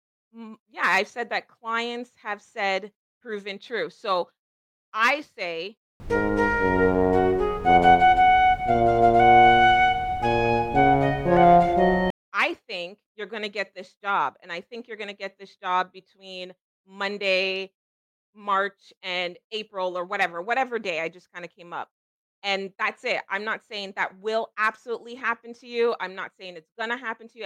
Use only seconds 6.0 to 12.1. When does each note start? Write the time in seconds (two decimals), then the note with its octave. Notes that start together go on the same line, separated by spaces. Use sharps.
6.10 G#2 A#4
6.36 A#4
6.61 F#2
7.13 F#4
7.38 G#4
7.64 F2 F#5
7.82 F#5
8.00 F#5
8.16 F#5
8.68 A#2 F5
8.86 F5
9.02 F5
9.13 F5
9.19 F#5
10.22 A#2 G#5
10.74 C#3 F#5
11.01 D#5
11.25 F3 C#5
11.36 F#5
11.43 F5
11.60 F5
11.77 F#3 D#5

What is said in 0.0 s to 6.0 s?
yeah, I've said that clients have said proven true. So I say,